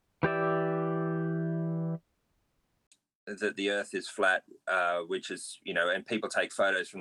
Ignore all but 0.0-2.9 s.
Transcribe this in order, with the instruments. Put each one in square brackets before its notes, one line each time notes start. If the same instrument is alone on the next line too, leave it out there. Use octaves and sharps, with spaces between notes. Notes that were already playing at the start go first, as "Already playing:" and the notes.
[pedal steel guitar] E3 G4 D5 E5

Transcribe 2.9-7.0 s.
that the Earth is flat, uh, which is you know, and people take photos from